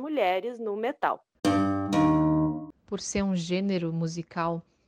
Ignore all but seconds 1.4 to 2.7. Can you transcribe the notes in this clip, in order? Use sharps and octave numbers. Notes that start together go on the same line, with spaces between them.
G2
D#2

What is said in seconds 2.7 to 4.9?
Por ser um gênero musical